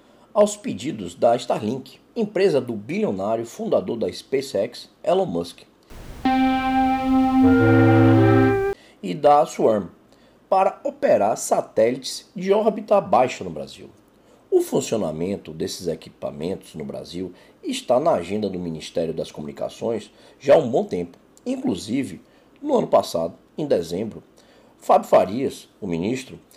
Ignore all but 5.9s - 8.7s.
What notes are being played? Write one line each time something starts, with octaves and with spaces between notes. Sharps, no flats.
C4 G5
F#2 A#4
A2
G4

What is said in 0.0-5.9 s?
aos pedidos da Starlink, empresa do bilionário fundador da SpaceX, Elon Musk,